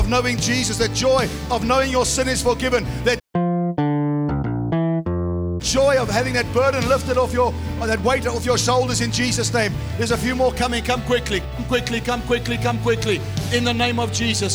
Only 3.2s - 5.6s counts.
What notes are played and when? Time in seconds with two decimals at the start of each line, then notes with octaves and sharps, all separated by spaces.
3.35 F3
3.78 D3
4.29 C#2
4.44 A#1
4.72 E3
5.06 F2